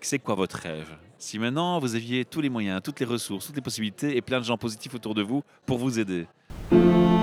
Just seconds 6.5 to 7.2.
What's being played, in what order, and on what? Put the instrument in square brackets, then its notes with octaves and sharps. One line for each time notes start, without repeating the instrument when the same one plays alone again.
[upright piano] F3 [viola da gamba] A3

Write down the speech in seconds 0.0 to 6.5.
C'est quoi votre rêve? Si maintenant vous aviez tous les moyens, toutes les ressources, toutes les possibilités et plein de gens positifs autour de vous pour vous aider,